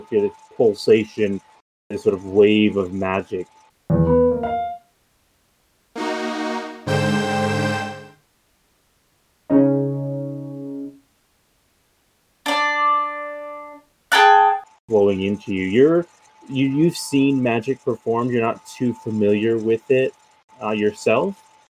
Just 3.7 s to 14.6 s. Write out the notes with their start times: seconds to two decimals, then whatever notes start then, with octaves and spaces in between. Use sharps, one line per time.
3.90 E2
4.07 B3
4.31 A#3
4.43 F5
5.96 A#3 D#4 F#4
6.86 G#2 D3 C5 G5 G6 E7
9.50 C#3 C#4 D#4
12.46 D4 D5
14.12 G#4 G5 A5 F#6